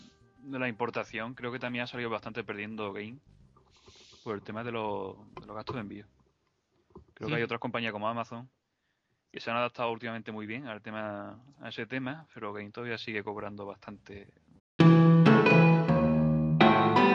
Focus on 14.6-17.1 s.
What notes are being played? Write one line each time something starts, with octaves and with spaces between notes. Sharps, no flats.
E3
C#3 G#3 A3
E3 B4
D#2
A2 G#3 F4 E5 F#5 G5
G3 B3 B5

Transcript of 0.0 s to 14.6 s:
de la importación, creo que también ha salido bastante perdiendo Game por el tema de los, de los gastos de envío. Creo que hay Mm. otras compañías como Amazon que se han adaptado últimamente muy bien al tema, a ese tema, pero Game todavía sigue cobrando bastante